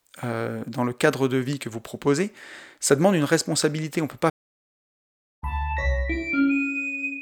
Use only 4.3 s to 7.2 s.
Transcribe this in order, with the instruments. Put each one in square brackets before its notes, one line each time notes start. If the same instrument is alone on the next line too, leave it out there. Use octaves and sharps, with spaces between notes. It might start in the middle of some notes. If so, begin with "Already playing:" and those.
[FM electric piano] D2 B5 [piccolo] A5
[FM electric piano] C2 C#5 A#6 [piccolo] B6
[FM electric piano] E4 [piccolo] D7
[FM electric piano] C#4 [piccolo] F6
[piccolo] D#7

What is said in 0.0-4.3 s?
euh, dans le cadre de vie que vous proposez, ça demande une responsabilité. On ne peut pas